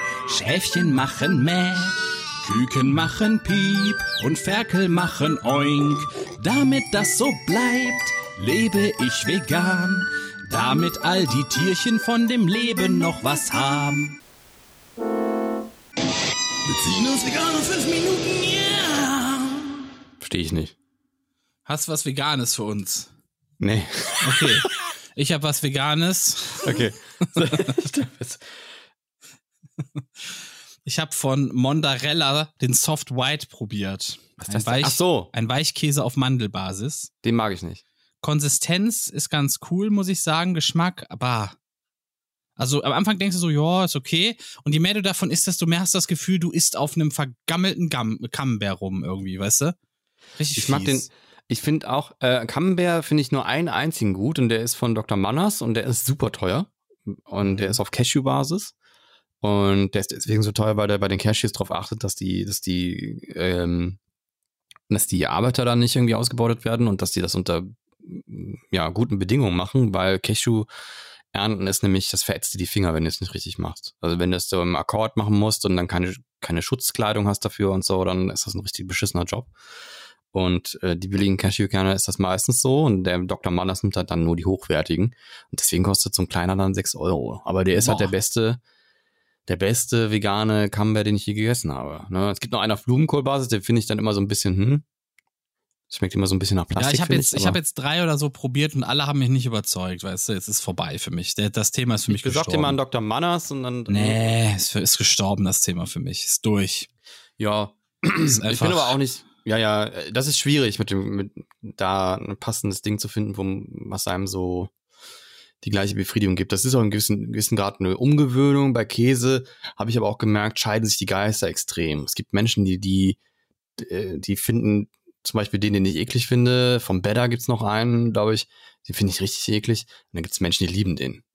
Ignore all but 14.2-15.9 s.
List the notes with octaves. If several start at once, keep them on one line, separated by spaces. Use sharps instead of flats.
A3 A#3 C4 E4 F#4 A4